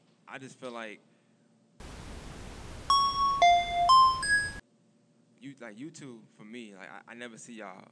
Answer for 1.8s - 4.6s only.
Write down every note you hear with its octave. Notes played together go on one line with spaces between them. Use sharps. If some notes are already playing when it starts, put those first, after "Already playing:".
C#6
F5
C6
G#6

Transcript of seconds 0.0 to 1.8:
I just feel like